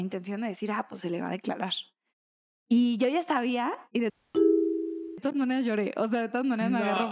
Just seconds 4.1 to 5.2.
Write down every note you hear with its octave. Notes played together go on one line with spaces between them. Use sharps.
E4 G4 G#4